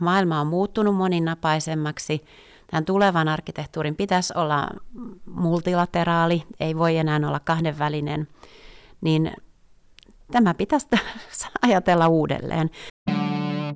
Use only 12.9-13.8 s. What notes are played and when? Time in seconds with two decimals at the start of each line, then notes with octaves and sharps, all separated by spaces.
13.08 D3 F#3 G#3